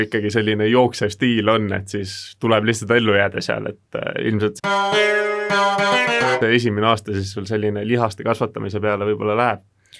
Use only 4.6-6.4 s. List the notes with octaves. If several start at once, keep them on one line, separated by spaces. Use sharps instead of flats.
G3
G#3
G3
G3
B3
A#3
B2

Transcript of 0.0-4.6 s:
ikkagi selline jooksev stiil on, et siis tuleb lihtsalt ellu jääda seal, et äh, ilmselt